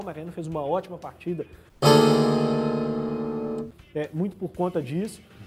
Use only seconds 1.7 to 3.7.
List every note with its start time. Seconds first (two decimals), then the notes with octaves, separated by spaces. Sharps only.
1.82 D2 A#2 D3 D#3 G#4 A4